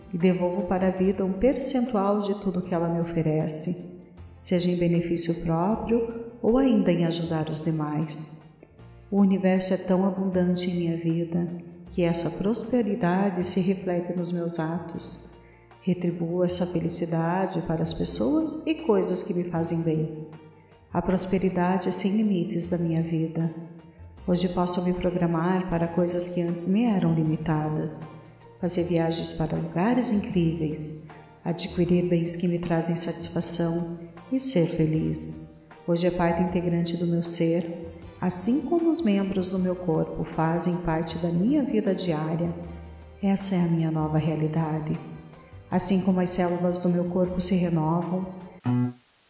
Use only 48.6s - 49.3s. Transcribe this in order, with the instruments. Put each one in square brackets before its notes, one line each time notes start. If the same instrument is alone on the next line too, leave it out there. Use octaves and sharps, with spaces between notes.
[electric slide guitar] B2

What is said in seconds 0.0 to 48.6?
e devolvo para a vida um percentual de tudo que ela me oferece, seja em benefício próprio ou ainda em ajudar os demais. O universo é tão abundante em minha vida que essa prosperidade se reflete nos meus atos. Retribuo essa felicidade para as pessoas e coisas que me fazem bem. A prosperidade é sem limites da minha vida. Hoje posso me programar para coisas que antes me eram limitadas fazer viagens para lugares incríveis, adquirir bens que me trazem satisfação e ser feliz. Hoje é parte integrante do meu ser, assim como os membros do meu corpo fazem parte da minha vida diária. Essa é a minha nova realidade. Assim como as células do meu corpo se renovam,